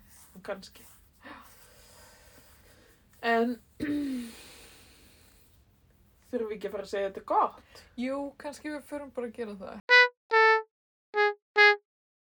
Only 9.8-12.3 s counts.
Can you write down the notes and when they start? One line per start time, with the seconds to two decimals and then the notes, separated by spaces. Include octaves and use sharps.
9.90 B4
10.32 A4
11.16 G#4
11.57 G#4